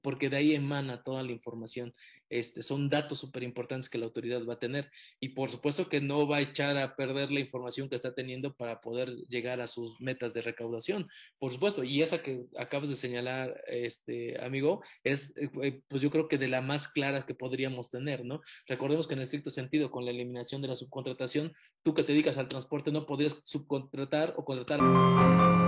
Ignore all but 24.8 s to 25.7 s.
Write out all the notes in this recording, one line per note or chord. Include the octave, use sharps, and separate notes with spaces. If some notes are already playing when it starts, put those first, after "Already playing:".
Already playing: F2 C3 F3 C6 D6
C6
G#2 F3 D6
D6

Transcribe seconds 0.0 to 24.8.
porque de ahí emana toda la información. Este, son datos súper importantes que la autoridad va a tener. Y por supuesto que no va a echar a perder la información que está teniendo para poder llegar a sus metas de recaudación. Por supuesto, y esa que acabas de señalar, este amigo, es, eh, pues yo creo que de la más clara que podríamos tener, ¿no? Recordemos que en estricto sentido, con la eliminación de la subcontratación, tú que te dedicas al transporte no podrías subcontratar o contratar